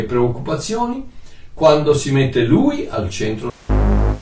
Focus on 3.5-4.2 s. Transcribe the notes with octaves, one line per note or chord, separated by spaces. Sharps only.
G#1